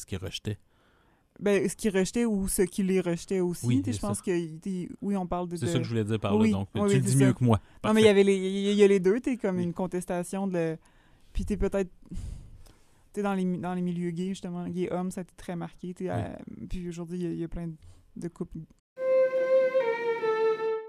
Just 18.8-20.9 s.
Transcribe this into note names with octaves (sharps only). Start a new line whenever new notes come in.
C5
C5
A#4
A4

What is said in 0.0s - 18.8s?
qu'ils rejetaient? ben, ce qui rejetait ou ce qui les rejetait aussi. Oui, je pense que, oui, on parle de... C'est de- ça que je voulais dire par Oui, là. Donc, oui, tu le dis mieux que moi. Non, mais il y avait les, il y, a les deux, t'es comme une contestation de. Puis t'es peut-être... T'es dans les, dans les milieux gays, justement, gay-hommes, ça a été très marqué. euh, puis aujourd'hui, il y a- il y, a plein de couples